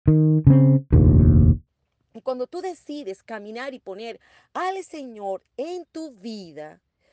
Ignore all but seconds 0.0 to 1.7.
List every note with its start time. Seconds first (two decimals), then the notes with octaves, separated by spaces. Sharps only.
0.08 D#3
0.47 C#3 C4
0.93 F1 A#1 D#2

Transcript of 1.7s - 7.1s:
Y cuando tú decides caminar y poner al Señor en tu vida,